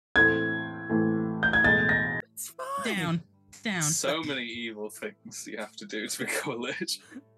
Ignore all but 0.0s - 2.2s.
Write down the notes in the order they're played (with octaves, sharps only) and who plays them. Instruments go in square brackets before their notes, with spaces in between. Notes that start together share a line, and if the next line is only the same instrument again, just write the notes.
[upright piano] A2 E3 A3 C4 [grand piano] G#6
[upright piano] A2 E3 A3 C4
[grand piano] G6
G#6
[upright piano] B1 A2 E3 G#3 [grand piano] A6
[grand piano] A#6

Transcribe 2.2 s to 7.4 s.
It's fine. Down. Down. so many evil things you have to do to become a lich.